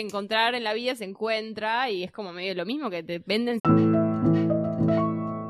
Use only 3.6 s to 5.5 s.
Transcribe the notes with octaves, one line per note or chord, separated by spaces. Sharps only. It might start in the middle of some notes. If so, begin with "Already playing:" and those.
A2 E3 E6
E5
A2 E3
D#5
E5
A2 E3
E5
C#6